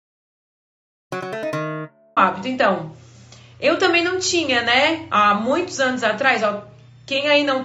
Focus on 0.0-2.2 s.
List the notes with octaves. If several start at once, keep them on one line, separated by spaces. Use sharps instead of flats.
F#3
F#3
A3
D#4
D#3